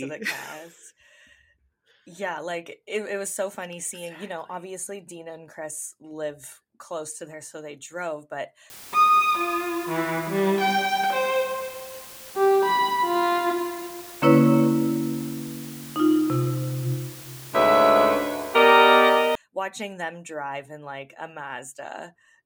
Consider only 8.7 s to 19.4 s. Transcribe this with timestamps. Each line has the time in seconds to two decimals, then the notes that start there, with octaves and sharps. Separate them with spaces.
8.93 D#6
9.38 F4
9.88 E3
10.29 G3
10.60 G5
11.12 C5
12.37 G4
12.66 B5
13.05 F4
14.22 D3 A#3 C#4 E4 B4 C#5
15.96 D#4 F4
16.30 C3
17.54 D2 G#2 C#4 B4 E5
18.54 B3 G4 A#4 D5 D#5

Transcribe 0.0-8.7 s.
of the cast. yeah, like it, it was so funny seeing, you know, obviously Deena and Chris live close to there, so they drove, but